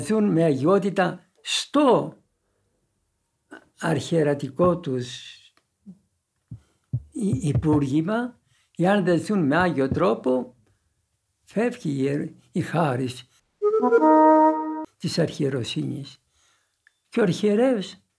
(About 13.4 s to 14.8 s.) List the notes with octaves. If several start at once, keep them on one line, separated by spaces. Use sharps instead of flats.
G#4
A4
B3
A#4
D#4